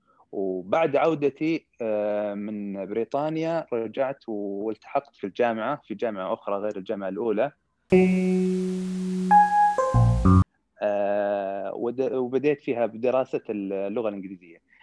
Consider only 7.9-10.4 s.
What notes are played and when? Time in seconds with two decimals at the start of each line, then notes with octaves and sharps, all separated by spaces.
7.92 F#3
9.31 G#5
9.78 C5
9.94 A#1
10.25 F#2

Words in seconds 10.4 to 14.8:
آه، وبديت فيها بدراسة اللغة الإنجليزية.